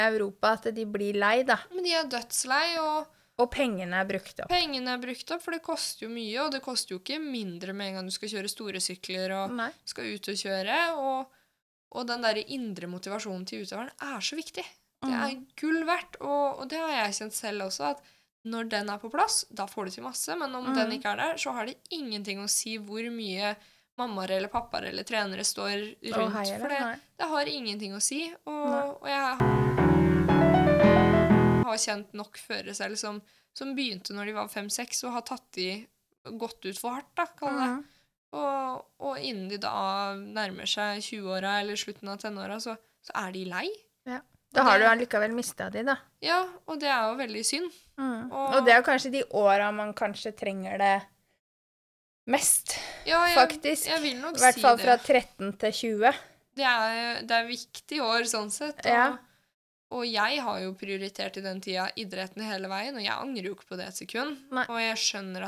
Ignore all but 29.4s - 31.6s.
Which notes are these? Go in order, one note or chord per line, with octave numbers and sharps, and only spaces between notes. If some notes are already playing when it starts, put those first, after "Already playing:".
Already playing: C#2 B2 G#3 B5
E2 D3 F#3
E2 D3 F#3 G#5
E5
F#5
D5
E2 B2 G#3 D5
F#5
E5
E2 B2 G#3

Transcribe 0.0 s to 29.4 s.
i Europa at de blir lei, da. Men de er dødslei, og Og pengene er brukt opp. pengene er brukt opp, for det koster jo mye, og det koster jo ikke mindre med en gang du skal kjøre store sykler og Nei. skal ut og kjøre, og, og den der indre motivasjonen til utøveren er så viktig. Det er gull verdt, og, og det har jeg kjent selv også, at når den er på plass, da får du til masse, men om Mm. den ikke er der, så har det ingenting å si hvor mye mammaer eller pappaer eller trenere står rundt, heier for det. det, har ingenting å si, og, og jeg